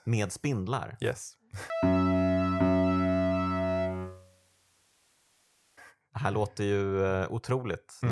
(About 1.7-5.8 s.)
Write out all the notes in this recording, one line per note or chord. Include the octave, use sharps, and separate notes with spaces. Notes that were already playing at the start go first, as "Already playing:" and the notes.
Already playing: E5
F#2
F#2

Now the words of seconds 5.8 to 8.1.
Det här låter ju eh, otroligt Mm.